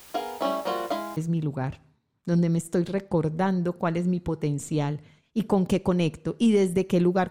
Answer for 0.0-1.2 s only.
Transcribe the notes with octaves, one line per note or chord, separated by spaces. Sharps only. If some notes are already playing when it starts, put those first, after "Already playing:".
B3 G#4 A#4 F5
G3 A3 C#4 E4
F3 G3 A#3 F4 F#4
G#3 E4 F5